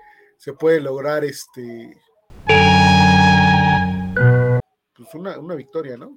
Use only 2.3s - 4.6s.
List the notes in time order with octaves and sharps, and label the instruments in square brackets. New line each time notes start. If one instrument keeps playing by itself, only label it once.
[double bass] F#2 [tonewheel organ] D3 G5 A#5 [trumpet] G#5
[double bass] B2 [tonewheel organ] B4